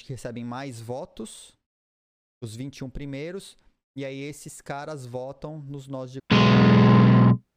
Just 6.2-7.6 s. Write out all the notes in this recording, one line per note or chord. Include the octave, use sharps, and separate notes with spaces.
B1 G#3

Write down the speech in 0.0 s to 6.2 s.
que recebem mais votos, os 21 primeiros. E aí esses caras votam nos nós de